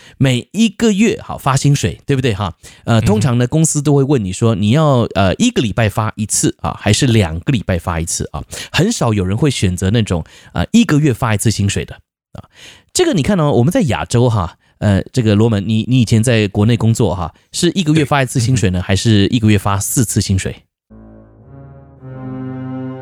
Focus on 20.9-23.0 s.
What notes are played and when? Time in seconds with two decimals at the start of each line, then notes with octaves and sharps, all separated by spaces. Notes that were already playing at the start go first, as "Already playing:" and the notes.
Already playing: A1 A2
21.41 D#2 C#3
21.99 A1 G#2 C3 C4